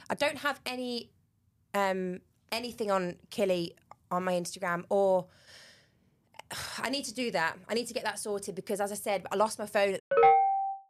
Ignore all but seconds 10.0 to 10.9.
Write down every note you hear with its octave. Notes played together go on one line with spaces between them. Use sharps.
C#5
A#4
G5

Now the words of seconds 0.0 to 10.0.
I don't have any um anything on Killy on my Instagram or I need to do that. I need to get that sorted because, as I said, I lost my phone at